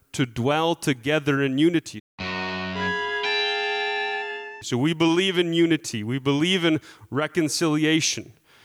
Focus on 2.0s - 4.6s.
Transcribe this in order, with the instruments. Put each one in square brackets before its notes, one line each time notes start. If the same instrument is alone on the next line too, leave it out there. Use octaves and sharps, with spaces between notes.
[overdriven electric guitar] F#2 [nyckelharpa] F#4 D#5
[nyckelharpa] G#4 F5 [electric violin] B5 G#6
[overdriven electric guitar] G5 [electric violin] A5